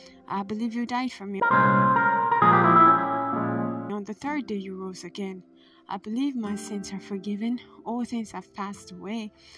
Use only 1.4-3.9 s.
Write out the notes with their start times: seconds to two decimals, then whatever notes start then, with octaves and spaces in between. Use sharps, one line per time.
1.41 A#4
1.50 C2 A#2 G#3 C#4 C5
1.96 A#4
2.31 A#4
2.42 A#2 F3 G#3 G#4
2.53 G4
2.64 E4
2.76 E4
2.87 C#4
3.33 A#2 F3 G#3